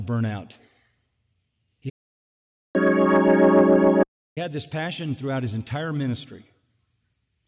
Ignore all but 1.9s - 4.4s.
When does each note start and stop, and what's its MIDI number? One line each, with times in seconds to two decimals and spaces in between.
2.75 4.03 54
2.75 4.03 56
2.75 4.03 61
2.75 4.03 63
2.75 4.03 73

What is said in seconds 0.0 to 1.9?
burnout. He